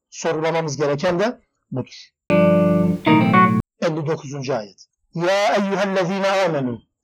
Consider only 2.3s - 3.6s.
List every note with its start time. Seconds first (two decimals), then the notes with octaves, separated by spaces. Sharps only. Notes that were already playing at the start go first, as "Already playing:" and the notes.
Already playing: G2 D3 F3 D4
3.06 B1 A2 D#3 E3 D#4
3.21 C4
3.34 F#3 F#4